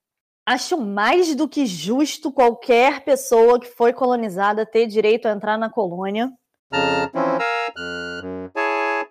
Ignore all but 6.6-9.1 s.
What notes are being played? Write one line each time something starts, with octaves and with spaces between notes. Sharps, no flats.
F2 C#3 A5 A#5 F6
E3 F3 C4 C#4 E4
A#4 F5 G#5 A#5 E6
F2 F6 F#6
F#2
E4 G#4 C#5 G#5 A5